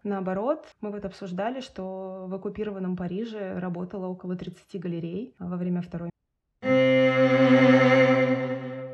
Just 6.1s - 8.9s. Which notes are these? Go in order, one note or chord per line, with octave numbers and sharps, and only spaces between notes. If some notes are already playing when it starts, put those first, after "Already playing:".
C3 C4